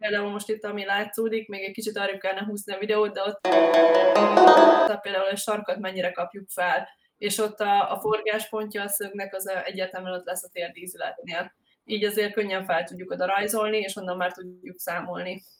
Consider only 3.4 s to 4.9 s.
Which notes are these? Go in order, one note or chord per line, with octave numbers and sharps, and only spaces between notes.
F#3
E3
E3
F#3
G#3
F#4
D#4
E4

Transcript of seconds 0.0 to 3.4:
például most itt, ami látszódik, még egy kicsit arra kellene húzni a videót, de ott